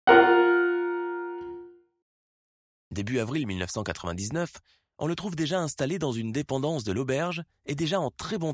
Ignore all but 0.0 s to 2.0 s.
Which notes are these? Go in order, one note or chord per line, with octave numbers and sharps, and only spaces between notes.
F4 A#4 F#5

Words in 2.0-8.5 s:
Début avril 1999, on le trouve déjà installé dans une dépendance de l'auberge et déjà en très bon